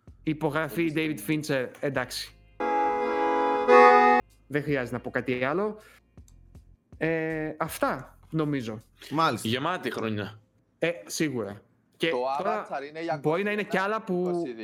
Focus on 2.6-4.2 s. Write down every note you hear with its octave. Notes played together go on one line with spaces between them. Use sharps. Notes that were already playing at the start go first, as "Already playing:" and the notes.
Already playing: A#3 C#4 E4 G#4 B4
A#3 C#4 E4
B3 F#4 G#4 B4
G#4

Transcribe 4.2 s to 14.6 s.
Δεν χρειάζεται να πω κάτι άλλο. Ε, αυτά, νομίζω. Μάλιστα. Γεμάτη χρονιά. Ε, σίγουρα. Και το τώρα είναι για μπορεί να είναι κι άλλα που